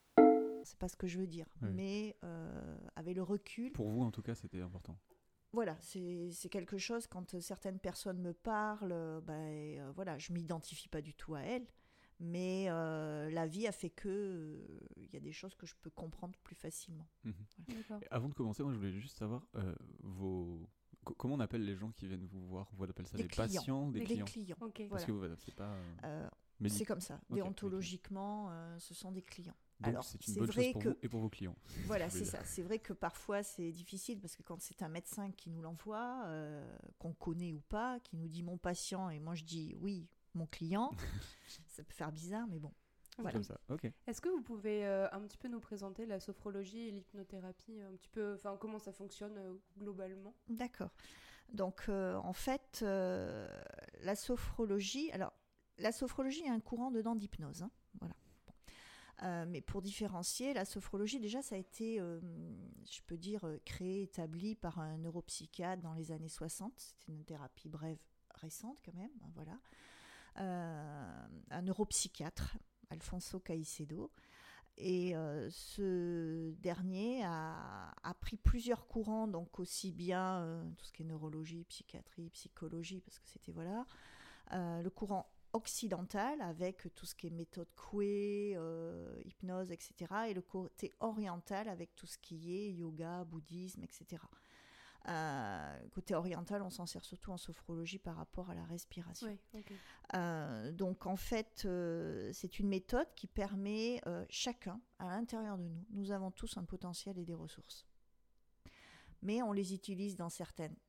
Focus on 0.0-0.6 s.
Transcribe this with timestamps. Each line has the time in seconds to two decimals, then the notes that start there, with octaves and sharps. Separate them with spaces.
0.18 C4 D#4 A4 F5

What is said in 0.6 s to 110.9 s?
c'est pas ce que je veux dire. Mais avec le recul. Pour vous, en tout cas, c'était important voilà, c'est quelque chose, quand certaines personnes me parlent, ben, euh, voilà, je m'identifie pas du tout à elles, mais euh, la vie a fait que il euh, y a des choses que je peux comprendre plus facilement. Mhm. Avant de commencer, moi je voulais juste savoir vos comment on appelle les gens qui viennent vous voir? On appelle ça des, patients, des clients. clients. Parce que c'est pas. c'est comme ça. Déontologiquement, ce sont des clients. Donc c'est une bonne chose pour vous et pour vos clients. Voilà, c'est ça. C'est vrai que parfois c'est difficile parce que quand c'est un médecin qui nous l'envoie, euh, qu'on connaît ou pas, qui nous dit mon patient et moi je dis oui, mon client, ça peut faire bizarre, mais bon. Voilà. Comme ça, ok. Est-ce que vous pouvez euh, un petit peu nous présenter la sophrologie et l'hypnothérapie, un petit peu, enfin comment ça fonctionne euh, globalement? D'accord. Donc en fait, la sophrologie, alors la sophrologie est un courant dedans d'hypnose, hein, voilà. Euh, mais pour différencier, la sophrologie, déjà, ça a été, euh, je peux dire, euh, créé, établi par un neuropsychiatre dans les années 60. C'était une thérapie brève récente quand même, hein, voilà. un neuropsychiatre, Alfonso Caicedo. Et ce dernier a, a, pris plusieurs courants, donc aussi bien tout ce qui est neurologie, psychiatrie, psychologie, parce que c'était voilà, le courant occidental avec tout ce qui est méthode Coué, euh, hypnose, etc. Et le côté oriental avec tout ce qui est yoga, bouddhisme, etc. Euh, côté oriental, on s'en sert surtout en sophrologie par rapport à la respiration. Euh, donc en fait, c'est une méthode qui permet chacun, à l'intérieur de nous, nous avons tous un potentiel et des ressources. Mais on les utilise dans certains